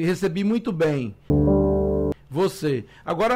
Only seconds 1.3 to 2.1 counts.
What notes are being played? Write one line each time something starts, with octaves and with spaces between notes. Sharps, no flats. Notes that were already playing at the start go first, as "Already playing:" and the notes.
Already playing: D2 G3
G3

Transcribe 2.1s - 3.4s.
você. Agora,